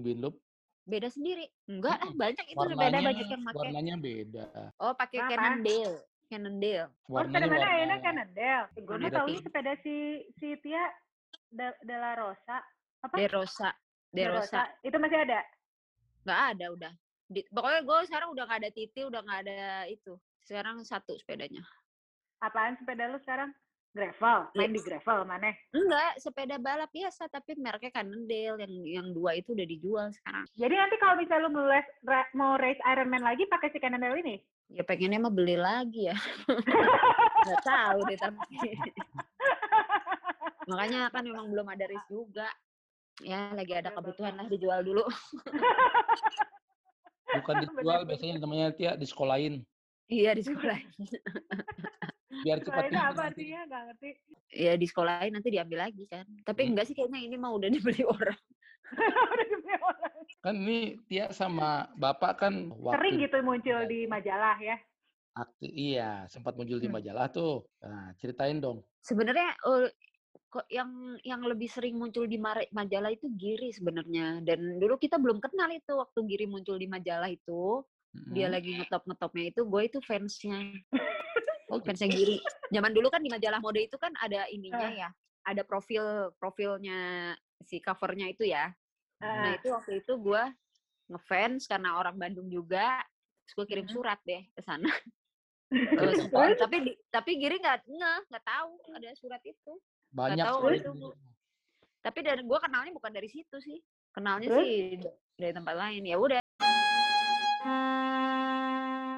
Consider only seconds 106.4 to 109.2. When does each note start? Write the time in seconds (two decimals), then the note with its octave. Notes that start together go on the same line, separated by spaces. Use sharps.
106.61 G#5
107.63 C4